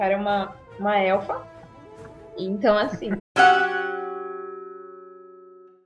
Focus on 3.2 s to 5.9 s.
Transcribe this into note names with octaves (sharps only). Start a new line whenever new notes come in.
F#3 C#4 G4 F#5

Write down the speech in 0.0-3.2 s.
era uma, uma elfa. Então, assim,